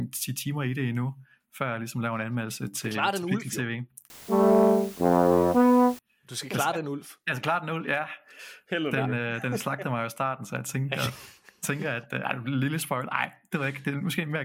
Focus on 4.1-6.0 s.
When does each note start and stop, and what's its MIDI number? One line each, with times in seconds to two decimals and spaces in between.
4.30 4.87 55
4.30 4.87 57
5.00 5.52 41
5.55 5.89 59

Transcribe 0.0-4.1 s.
10 timer i det endnu, før jeg ligesom laver en anmeldelse til, Klar til den ulf, TV.